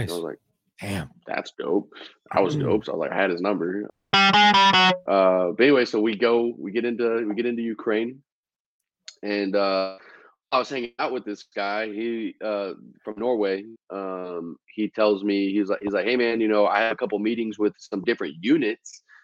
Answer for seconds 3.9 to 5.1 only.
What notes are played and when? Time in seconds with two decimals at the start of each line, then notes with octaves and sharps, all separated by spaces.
4.14 G3
4.34 G#3
4.54 G3
4.74 F#3